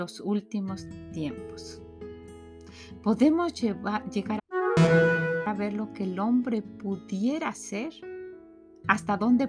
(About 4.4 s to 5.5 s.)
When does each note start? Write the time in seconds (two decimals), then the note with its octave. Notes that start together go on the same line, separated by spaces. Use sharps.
4.51 F#4
4.60 G#4
4.69 A#4
4.77 E3 B4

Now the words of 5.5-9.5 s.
a ver lo que el hombre pudiera hacer, hasta dónde